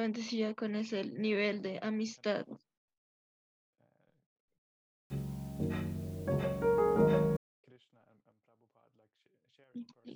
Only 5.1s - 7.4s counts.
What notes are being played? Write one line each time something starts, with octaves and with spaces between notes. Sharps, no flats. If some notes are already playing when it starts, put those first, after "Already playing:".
Already playing: C#2 C#3 F#3
F#1 F#2 D#3 F#3
C#2 C#3 F#3 C#5
C#5
A#4
G#4
G#1 G#2 D#3 F#3 A#4
C#5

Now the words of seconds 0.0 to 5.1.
bendecía con ese nivel de amistad.